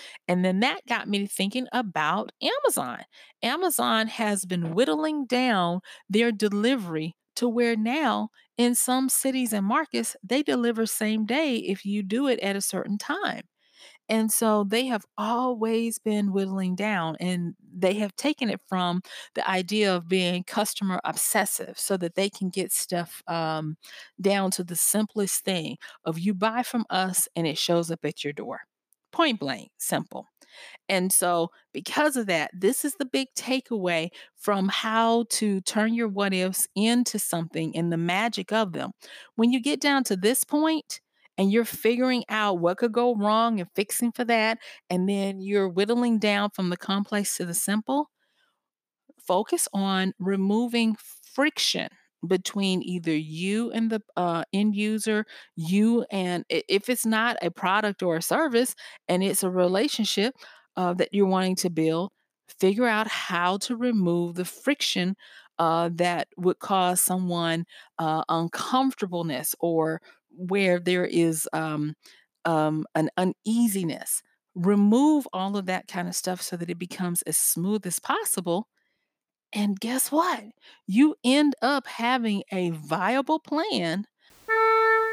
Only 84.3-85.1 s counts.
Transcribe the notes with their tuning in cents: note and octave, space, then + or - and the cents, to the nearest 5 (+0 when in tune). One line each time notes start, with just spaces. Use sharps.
A4 +20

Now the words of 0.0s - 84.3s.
And then that got me thinking about Amazon. Amazon has been whittling down their delivery to where now in some cities and markets, they deliver same day if you do it at a certain time. And so they have always been whittling down and they have taken it from the idea of being customer obsessive so that they can get stuff um, down to the simplest thing of you buy from us and it shows up at your door. Point blank, simple. And so, because of that, this is the big takeaway from how to turn your what ifs into something and the magic of them. When you get down to this point, and you're figuring out what could go wrong and fixing for that, and then you're whittling down from the complex to the simple, focus on removing friction between either you and the uh, end user, you and if it's not a product or a service and it's a relationship uh, that you're wanting to build, figure out how to remove the friction uh, that would cause someone uh, uncomfortableness or where there is um, um, an uneasiness. Remove all of that kind of stuff so that it becomes as smooth as possible. And guess what? You end up having a viable plan